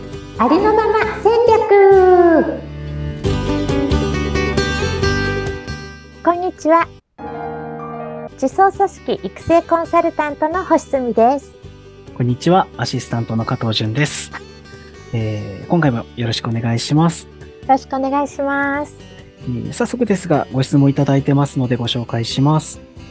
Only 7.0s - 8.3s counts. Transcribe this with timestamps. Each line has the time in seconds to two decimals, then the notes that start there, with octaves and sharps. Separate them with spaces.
7.18 D#2 D#3 A#3 G#5
7.27 G5
7.34 F5
7.42 G5
7.79 D6
7.93 F5
8.00 D#5